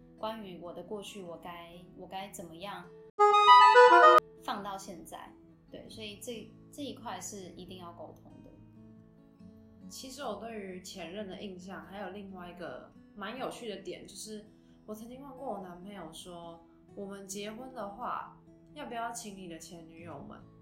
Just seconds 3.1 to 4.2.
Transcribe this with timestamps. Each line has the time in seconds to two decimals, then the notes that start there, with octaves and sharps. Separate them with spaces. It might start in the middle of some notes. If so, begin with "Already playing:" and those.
3.19 G#4
3.33 D#6
3.48 B5
3.61 A5
3.75 B4
3.91 F4
4.02 D#5